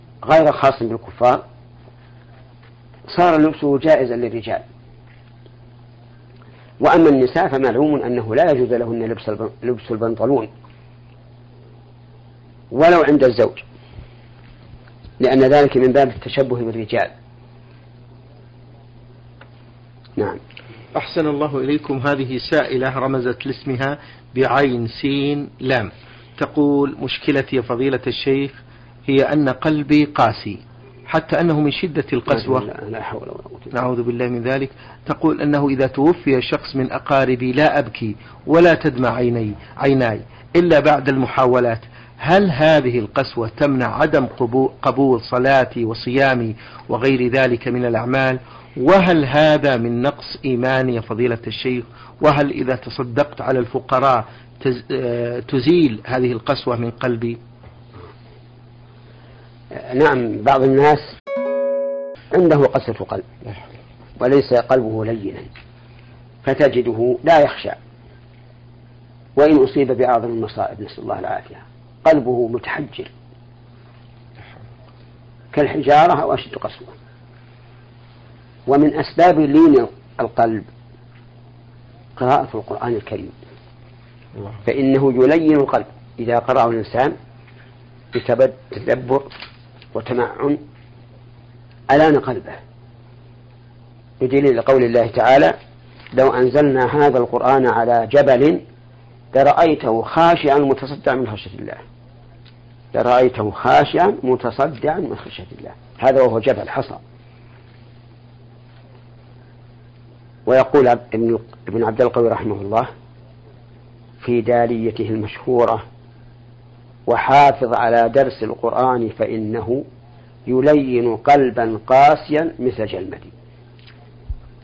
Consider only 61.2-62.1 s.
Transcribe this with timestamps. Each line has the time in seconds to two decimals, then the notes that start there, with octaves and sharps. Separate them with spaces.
61.27 C#5
61.36 B3
61.45 G#4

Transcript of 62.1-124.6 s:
عنده قسوة قلب وليس قلبه لينا فتجده لا يخشى وإن أصيب بأعظم المصائب نسأل الله العافية. قلبه متحجر. كالحجارة أو أشد قسوة. ومن أسباب لين القلب قراءة القرآن الكريم. فإنه يلين القلب إذا قرأه الإنسان بتدبر وتمعن ألان قلبه. بدليل قول الله تعالى لو أنزلنا هذا القرآن على جبل لرأيته خاشعا متصدعا من خشية الله. لرأيته خاشعا متصدعا من خشية الله. هذا وهو جبل حصى. ويقول ابن عبد القوي رحمه الله في داليته المشهورة وحافظ على درس القرآن فإنه يلين قلبا قاسيا مثل جلمدي